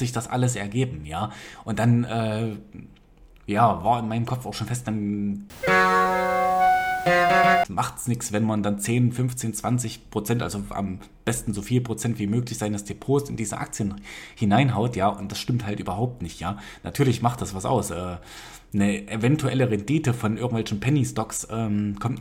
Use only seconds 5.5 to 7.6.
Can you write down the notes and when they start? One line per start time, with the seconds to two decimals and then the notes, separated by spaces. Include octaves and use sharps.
5.63 C5
5.67 F#3 A#4
5.91 A#4
6.06 C#5
6.14 C5
6.60 F#5
7.06 F3 F5
7.30 F#3
7.44 F#3